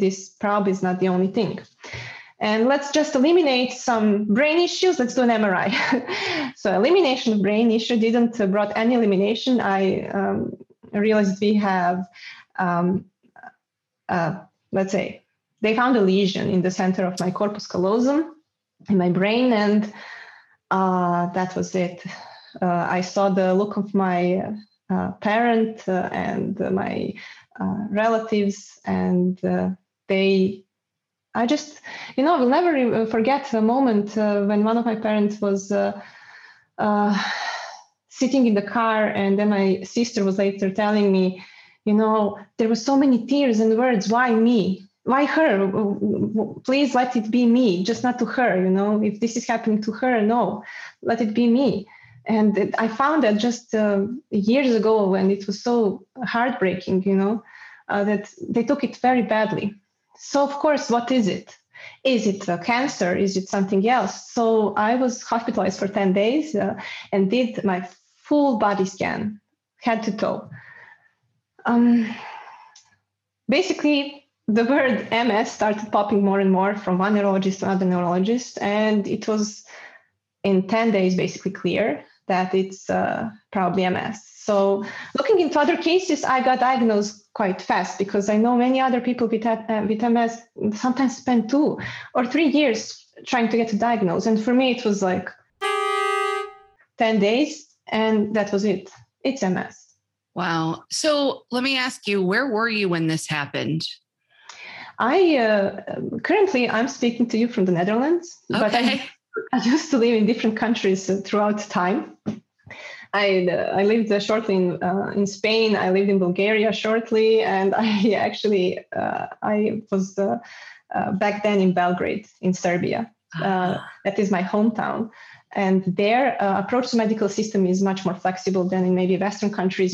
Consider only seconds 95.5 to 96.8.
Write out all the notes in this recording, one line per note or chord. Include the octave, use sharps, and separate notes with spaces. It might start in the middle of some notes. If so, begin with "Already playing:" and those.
G4 G#4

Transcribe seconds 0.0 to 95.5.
this probably is not the only thing. And let's just eliminate some brain issues. Let's do an MRI. so elimination of brain issue didn't uh, brought any elimination. I um, realized we have, um, uh, let's say, they found a lesion in the center of my corpus callosum in my brain, and uh, that was it. Uh, I saw the look of my uh, parent uh, and my relatives, and they I just, you know, will never forget the moment uh, when one of my parents was uh, uh, sitting in the car, and then my sister was later telling me, you know, there were so many tears and words. Why me? Why her? Please let it be me, just not to her. You know, if this is happening to her, no, let it be me. And I found that just uh, years ago when it was so heartbreaking, you know, uh, that they took it very badly so, of course, what is it? Is it cancer? Is it something else? So, I was hospitalized for 10 days uh, and did my full body scan, head to toe. Um, basically, the word MS started popping more and more from one neurologist to another neurologist, and it was in 10 days basically clear that it's uh, probably MS. So, looking into other cases, I got diagnosed quite fast because I know many other people with, uh, with MS sometimes spend two or three years trying to get a diagnosis. And for me, it was like